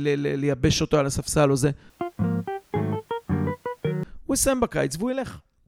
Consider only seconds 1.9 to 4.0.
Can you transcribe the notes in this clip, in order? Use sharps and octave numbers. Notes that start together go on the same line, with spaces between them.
F4
G#2 F3 A#3
G4
G#2 D#3 F#3 A3 G#4
A4
A#4
F#2 D3 G3 A#3
B4
B4
D#3 F#3 A#4